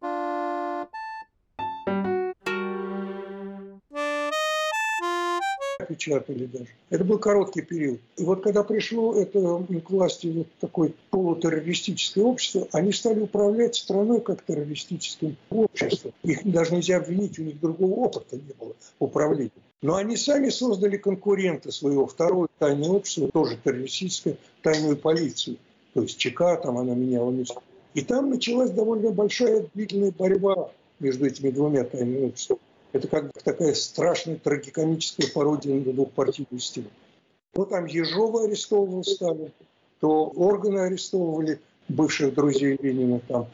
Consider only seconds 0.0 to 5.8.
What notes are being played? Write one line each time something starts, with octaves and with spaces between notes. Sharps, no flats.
D4 F4
A5
A5
G3
F#4
G3 F#4 A#4 A5
D4
D#5
A5
F4
G5
C#5